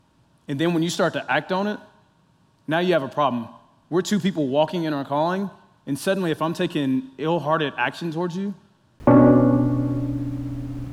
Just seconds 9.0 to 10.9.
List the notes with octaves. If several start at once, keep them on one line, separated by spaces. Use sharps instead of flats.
B2 C#4 D4